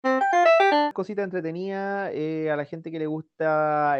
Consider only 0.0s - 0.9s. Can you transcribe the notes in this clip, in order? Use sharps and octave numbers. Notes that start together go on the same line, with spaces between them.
C4
G5
F4
E5
G4
D4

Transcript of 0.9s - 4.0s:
cositas entretenidas eh, a la gente que le gusta